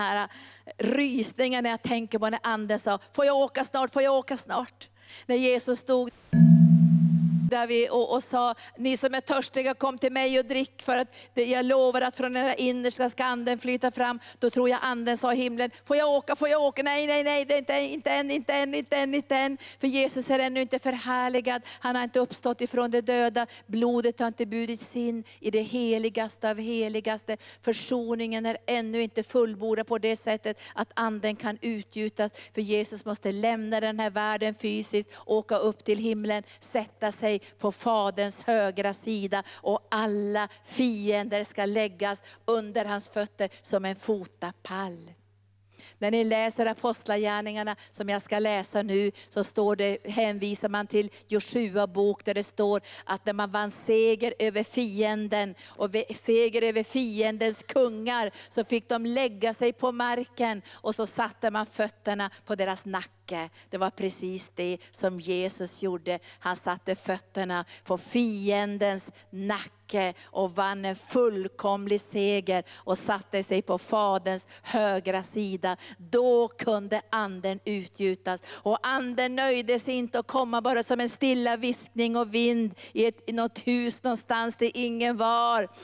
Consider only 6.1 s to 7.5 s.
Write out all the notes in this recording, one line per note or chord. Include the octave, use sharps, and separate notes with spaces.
E3 F3 A#3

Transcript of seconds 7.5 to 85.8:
där och, och sa, ni som är törstiga kom till mig och drick för att jag lovar att från era innersta ska anden flyta fram. Då tror jag anden sa i himlen, får jag åka, får jag åka? Nej, nej, nej, det är inte, inte än, inte än, inte än, inte än. För Jesus är ännu inte förhärligad, han har inte uppstått ifrån de döda. Blodet har inte budits in i det heligaste av heligaste. Försoningen är ännu inte fullbordad på det sättet att anden kan utgjutas. För Jesus måste lämna den här världen fysiskt, åka upp till himlen sätta sig på Faderns högra sida och alla fiender ska läggas under hans fötter som en fotapall. När ni läser Apostlagärningarna som jag ska läsa nu, så står det, hänvisar man till Joshua bok där det står att när man vann seger över fienden och seger över fiendens kungar, så fick de lägga sig på marken och så satte man fötterna på deras nacke nacke. Det var precis det som Jesus gjorde. Han satte fötterna på fiendens nacke och vann en fullkomlig seger och satte sig på Faderns högra sida. Då kunde anden utgjutas. Och anden nöjde sig inte att komma bara som en stilla viskning och vind i, ett, i något hus någonstans där ingen var.